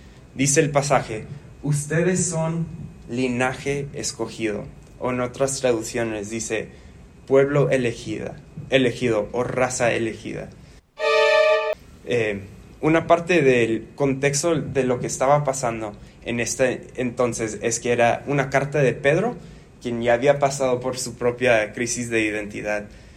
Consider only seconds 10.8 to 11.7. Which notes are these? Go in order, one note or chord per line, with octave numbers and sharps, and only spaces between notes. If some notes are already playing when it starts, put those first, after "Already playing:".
A4 D5 D#5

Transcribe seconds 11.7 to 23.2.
Eh, una parte del contexto de lo que estaba pasando en este entonces es que era una carta de Pedro, quien ya había pasado por su propia crisis de identidad,